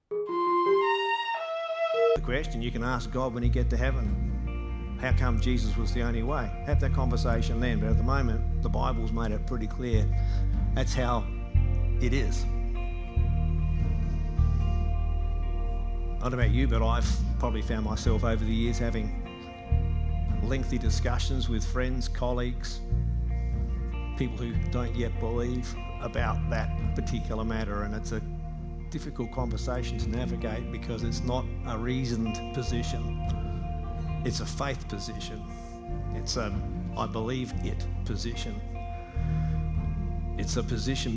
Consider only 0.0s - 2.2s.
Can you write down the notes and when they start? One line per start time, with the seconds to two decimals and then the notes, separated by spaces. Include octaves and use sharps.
0.11 G#4
0.29 F4 C6
0.47 F4
0.66 G4
0.84 A#5
1.38 E5
1.94 A#4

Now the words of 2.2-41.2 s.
the question, you can ask God when you get to heaven, how come Jesus was the only way? Have that conversation then, but at the moment, the Bible's made it pretty clear that's how it is. I don't know about you, but I've probably found myself over the years having lengthy discussions with friends, colleagues, people who don't yet believe about that particular matter, and it's a difficult conversation to navigate because it's not a reasoned position. It's a faith position. It's a I believe it position. It's a position